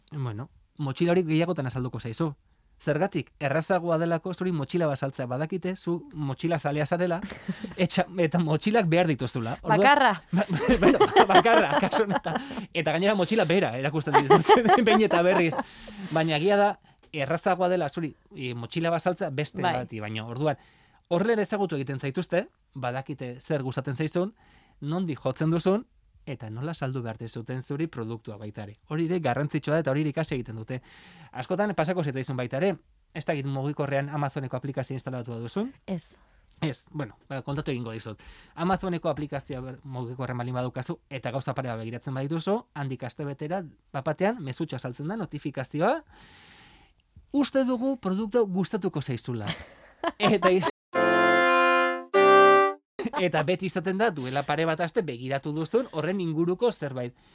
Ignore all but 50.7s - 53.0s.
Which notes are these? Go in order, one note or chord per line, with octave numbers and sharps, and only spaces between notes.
A2 F3 C4 F4
C3 G3 D4 G4